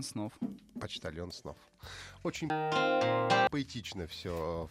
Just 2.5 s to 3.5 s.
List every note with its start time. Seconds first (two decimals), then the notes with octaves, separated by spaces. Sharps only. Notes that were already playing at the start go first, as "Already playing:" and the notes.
Already playing: D#3
2.72 C4 F4
3.01 A#2
3.30 G3 C4 G4